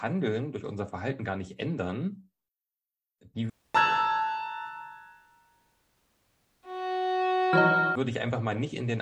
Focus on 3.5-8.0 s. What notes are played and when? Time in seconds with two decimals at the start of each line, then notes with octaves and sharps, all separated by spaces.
3.74 A5 A#5 E6 F#6 G#6
6.66 F#4
7.53 E3 F#3 D#4 F6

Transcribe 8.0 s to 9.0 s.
würde ich einfach mal nicht in den